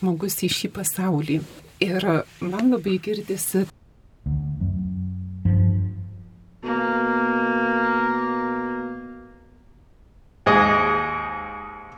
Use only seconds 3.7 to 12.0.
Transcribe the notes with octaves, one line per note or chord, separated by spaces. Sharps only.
D2
F#2
G2 F3
B2 A#3
D#2 G#2 G#4 D#5 D#6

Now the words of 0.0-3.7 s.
žmogus į šį pasaulį. Ir man labai girdisi